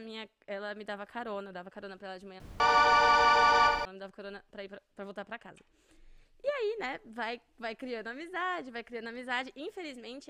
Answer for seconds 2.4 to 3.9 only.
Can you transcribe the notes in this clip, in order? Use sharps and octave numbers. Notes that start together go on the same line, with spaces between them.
A#4 D5 F#5 A5 D6